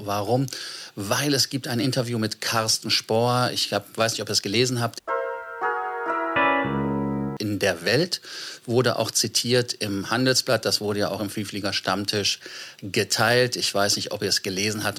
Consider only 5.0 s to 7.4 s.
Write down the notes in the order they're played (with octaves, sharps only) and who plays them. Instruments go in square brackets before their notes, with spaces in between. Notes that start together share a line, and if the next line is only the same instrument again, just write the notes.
[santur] A#4 C5 E5
F#4 G#4 A#4
E4 A#4 E5
[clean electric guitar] C#4 B4 D5
C#2